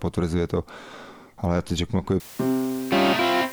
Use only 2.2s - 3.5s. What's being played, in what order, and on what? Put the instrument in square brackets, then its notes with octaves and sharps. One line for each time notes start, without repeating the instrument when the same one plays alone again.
[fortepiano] C3
[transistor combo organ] G3 C#4 F4 [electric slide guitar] A3 D#4
[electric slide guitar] C4 E4 [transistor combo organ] F4